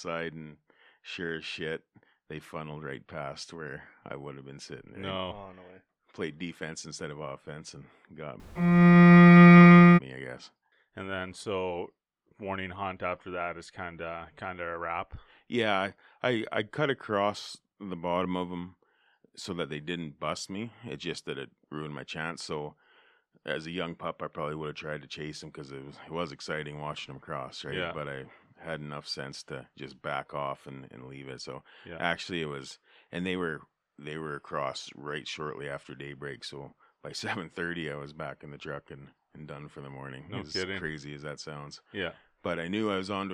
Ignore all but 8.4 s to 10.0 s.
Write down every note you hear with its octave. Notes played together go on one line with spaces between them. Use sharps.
F3